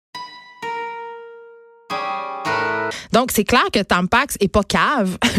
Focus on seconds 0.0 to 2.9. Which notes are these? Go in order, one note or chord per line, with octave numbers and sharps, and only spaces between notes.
B5
A#4
G3 C#4 G#4
A2 A3 A#4 B4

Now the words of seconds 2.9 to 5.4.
Donc c'est clair que Tampax est pas cave